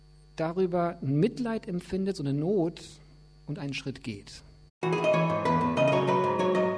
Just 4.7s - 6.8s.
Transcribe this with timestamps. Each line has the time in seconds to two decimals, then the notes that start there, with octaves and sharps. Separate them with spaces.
4.83 E3 F#4
4.92 G#4
4.98 E3
5.04 D#5
5.13 E3 C#5
5.30 G#2
5.45 E2 B4
5.61 E2
5.77 C#3 D#5
5.88 D#5
5.92 F#3 C#5
6.07 F#3 B4
6.24 G#2
6.39 F#3 C#5
6.55 F#3 D#5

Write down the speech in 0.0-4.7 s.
darüber Mitleid empfindet, so eine Not und einen Schritt geht.